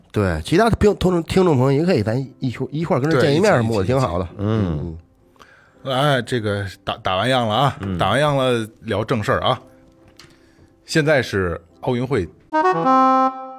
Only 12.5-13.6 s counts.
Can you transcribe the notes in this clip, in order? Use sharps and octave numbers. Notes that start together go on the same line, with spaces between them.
D#4
F#4
E3
C4